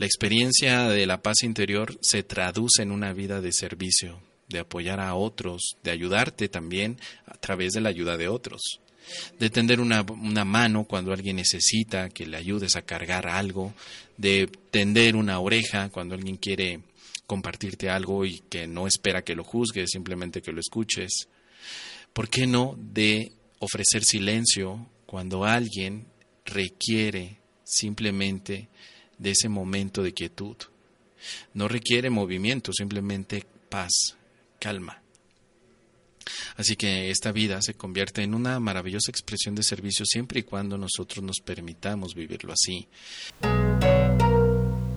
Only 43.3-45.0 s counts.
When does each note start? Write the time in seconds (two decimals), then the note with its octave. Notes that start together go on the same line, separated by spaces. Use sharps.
43.43 B1 G#3
43.81 D3 C#5
44.20 A#4